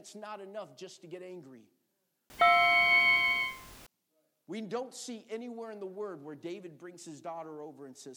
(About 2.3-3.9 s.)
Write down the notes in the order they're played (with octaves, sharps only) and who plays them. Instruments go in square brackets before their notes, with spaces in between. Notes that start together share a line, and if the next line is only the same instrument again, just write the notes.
[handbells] F5 E6 [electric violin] C6 C#7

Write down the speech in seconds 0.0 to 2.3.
it's not enough just to get angry.